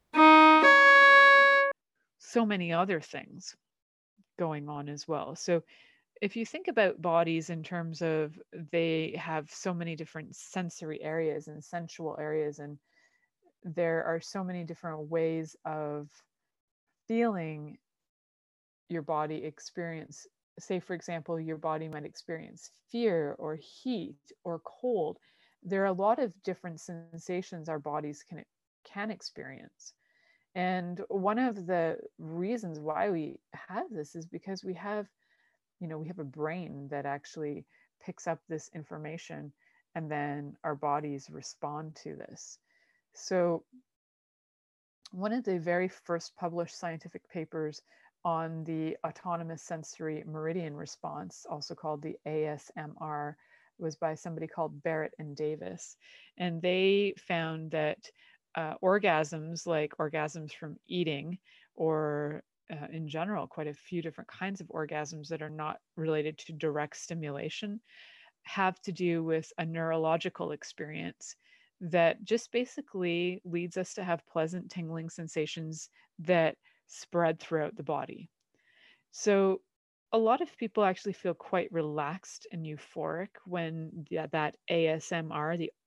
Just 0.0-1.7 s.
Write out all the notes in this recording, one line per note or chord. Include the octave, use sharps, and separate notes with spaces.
D#4
C#5